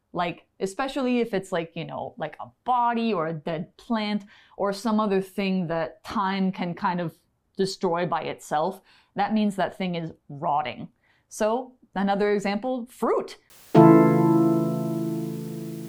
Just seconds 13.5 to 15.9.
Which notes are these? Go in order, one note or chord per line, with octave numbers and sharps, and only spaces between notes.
C#3 E3 A3 E4 F4 A4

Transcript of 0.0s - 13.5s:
Like, especially if it's like, you know, like a body or a dead plant or some other thing that time can kind of destroy by itself. That means that thing is rotting. So another example, fruit.